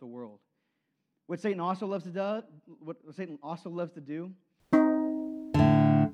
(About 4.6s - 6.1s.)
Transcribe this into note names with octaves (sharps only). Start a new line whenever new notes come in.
C4 D#4
A2 D3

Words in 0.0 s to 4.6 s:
world. What Satan also loves to do, what Satan also loves to do,